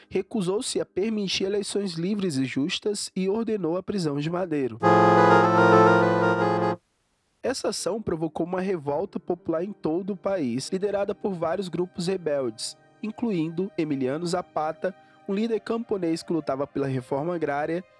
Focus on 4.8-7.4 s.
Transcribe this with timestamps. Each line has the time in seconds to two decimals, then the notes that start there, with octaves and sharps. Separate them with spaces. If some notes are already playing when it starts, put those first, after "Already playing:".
4.82 A2 F3 G#4
5.17 B4
5.30 A#4
5.42 A4
5.57 A#4
5.72 A4
5.86 A#4
6.01 B4
6.21 A#4
6.40 G#4
6.61 G#4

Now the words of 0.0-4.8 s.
recusou-se a permitir eleições livres e justas e ordenou a prisão de Madeiro.